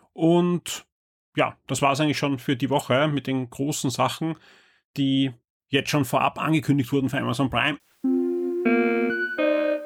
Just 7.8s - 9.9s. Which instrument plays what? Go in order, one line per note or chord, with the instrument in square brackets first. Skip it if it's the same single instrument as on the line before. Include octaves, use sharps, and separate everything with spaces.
[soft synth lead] C4 [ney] F4
[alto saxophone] A#3 [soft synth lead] B3
[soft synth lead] F#6
[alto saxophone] D#4 [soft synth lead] C5 [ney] D5